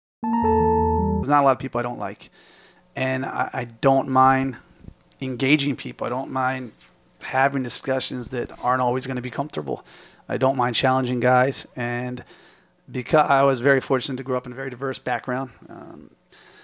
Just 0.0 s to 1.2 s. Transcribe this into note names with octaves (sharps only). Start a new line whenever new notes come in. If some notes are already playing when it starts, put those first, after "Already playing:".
A#3 A5
A#5
E2 A4 A5
E3
E2
G3